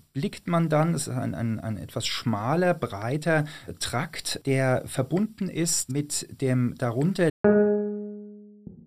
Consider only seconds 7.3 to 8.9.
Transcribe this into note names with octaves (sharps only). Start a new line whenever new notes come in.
G#3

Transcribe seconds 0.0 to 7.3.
blickt man dann, es ist ein, ein, ein etwas schmaler, breiter Trakt, der verbunden ist mit dem darunter